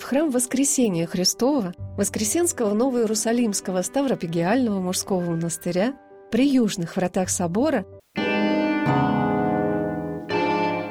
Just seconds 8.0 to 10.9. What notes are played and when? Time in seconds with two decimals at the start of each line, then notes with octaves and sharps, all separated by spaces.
8.17 F2 G#3 C4 D4 D#4 G4 B4
8.86 E2 G#2 C#3 G#3 F#5
10.30 G#2 F3 D4 G#4 D5 A5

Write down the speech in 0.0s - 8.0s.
в храм Воскресения Христова, Воскресенского Новоиерусалимского Ставропигиального мужского монастыря, при южных вратах собора